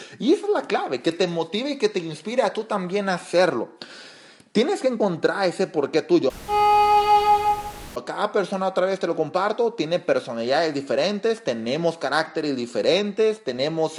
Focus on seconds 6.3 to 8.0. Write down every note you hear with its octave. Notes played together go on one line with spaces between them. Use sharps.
G#4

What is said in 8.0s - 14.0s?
A cada persona otra vez te lo comparto, tiene personalidades diferentes, tenemos caracteres diferentes, tenemos